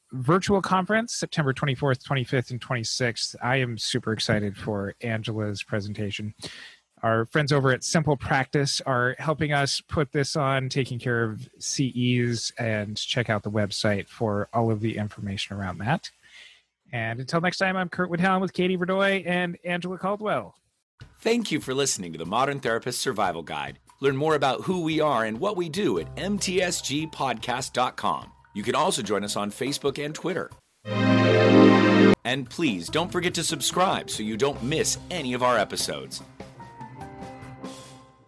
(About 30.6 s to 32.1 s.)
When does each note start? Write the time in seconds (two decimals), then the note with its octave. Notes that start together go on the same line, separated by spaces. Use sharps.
30.83 A2 G3 C4 C5 D#5
31.12 F4 A4
31.40 D#4 G4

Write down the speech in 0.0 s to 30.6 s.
virtual conference September 24th, 25th, and 26th. I am super excited for Angela's presentation. Our friends over at Simple Practice are helping us put this on, taking care of CEs, and check out the website for all of the information around that. And until next time, I'm Curt Widhalm with Katie Vernoy and Angela Caldwell. Thank you for listening to the Modern Therapist Survival Guide. Learn more about who we are and what we do at mtsgpodcast.com. You can also join us on Facebook and Twitter.